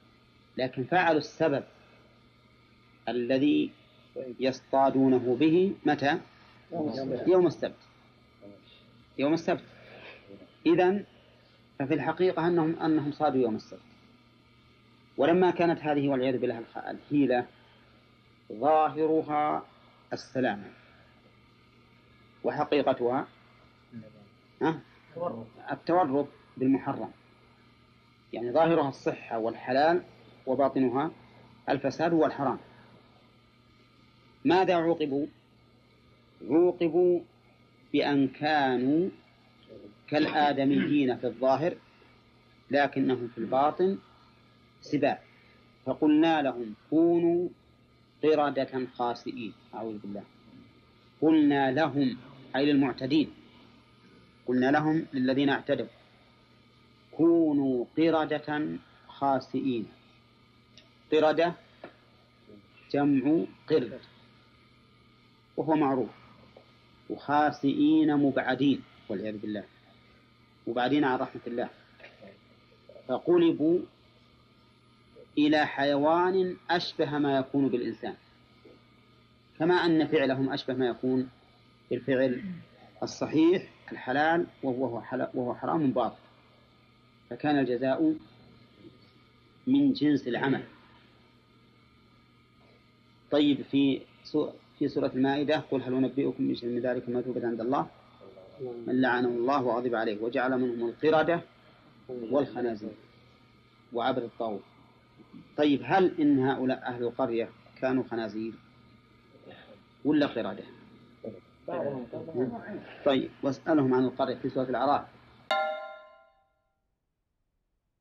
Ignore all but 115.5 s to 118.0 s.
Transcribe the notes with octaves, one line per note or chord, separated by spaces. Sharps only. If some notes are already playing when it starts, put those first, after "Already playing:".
D#5 E5 G5 C6 F6